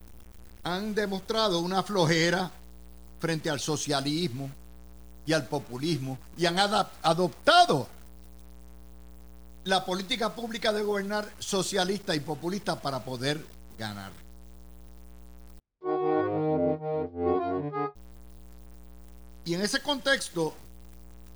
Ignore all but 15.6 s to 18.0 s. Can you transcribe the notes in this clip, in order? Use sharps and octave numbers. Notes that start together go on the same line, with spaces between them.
D#3 F#4
D#3
G#2
D#3
F2
D#3
D#3
F2
F2
F#2 F#4
F#2 F4
F#4
D3
D3 G#4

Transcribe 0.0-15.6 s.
han demostrado una flojera frente al socialismo y al populismo y han adoptado la política pública de gobernar socialista y populista para poder ganar.